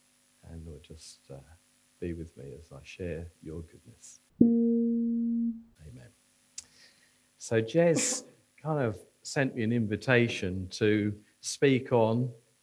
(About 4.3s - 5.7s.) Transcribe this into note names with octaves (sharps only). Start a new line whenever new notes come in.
A#3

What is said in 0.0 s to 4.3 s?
and Lord, just uh, be with me as I share your goodness.